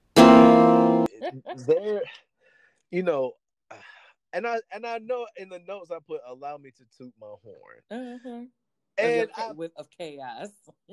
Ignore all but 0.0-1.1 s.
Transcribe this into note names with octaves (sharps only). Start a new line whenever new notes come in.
E3 A#3 C4 F4